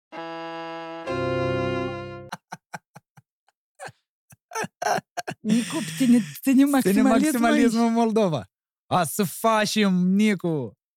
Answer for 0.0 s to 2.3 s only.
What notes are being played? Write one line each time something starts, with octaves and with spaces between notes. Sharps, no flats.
E3
C2 G2 C4 F4 F#4 C5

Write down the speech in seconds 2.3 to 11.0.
Nicu, pe tine ține Ține maximalismul în Moldova. A să facem, Nicu!